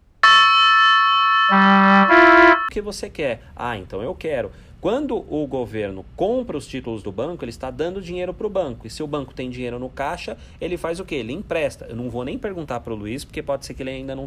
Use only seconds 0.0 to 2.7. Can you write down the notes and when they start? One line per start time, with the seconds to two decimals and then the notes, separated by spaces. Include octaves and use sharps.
0.23 C#6 E6 A6
1.51 G3
2.09 E4 F4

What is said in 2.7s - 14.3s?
que você quer. Ah, então eu quero. Quando o governo compra os títulos do banco, ele está dando dinheiro para o banco. E se o banco tem dinheiro no caixa, ele faz o quê? Ele empresta. Eu não vou nem perguntar para o Luiz, porque pode ser que ele ainda não